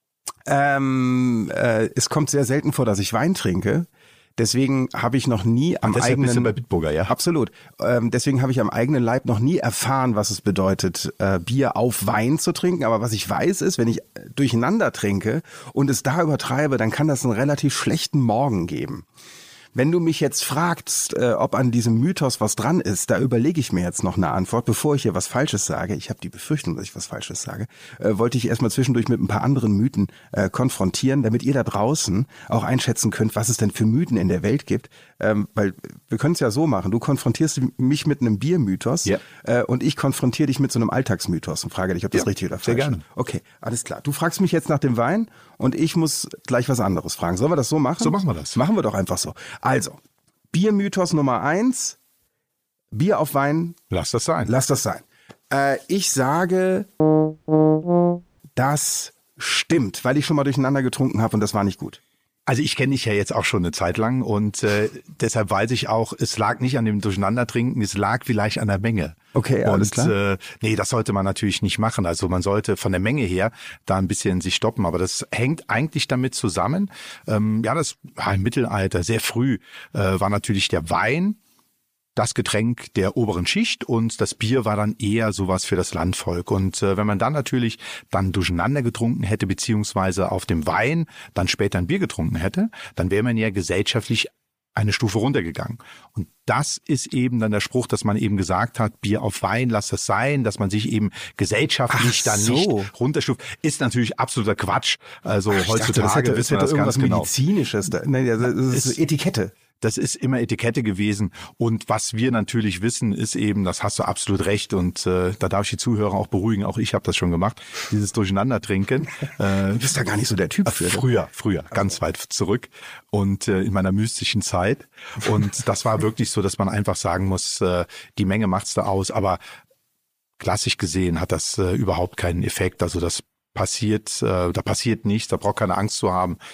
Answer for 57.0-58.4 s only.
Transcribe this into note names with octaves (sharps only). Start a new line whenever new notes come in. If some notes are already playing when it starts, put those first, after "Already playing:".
Already playing: D#3
D#3
F3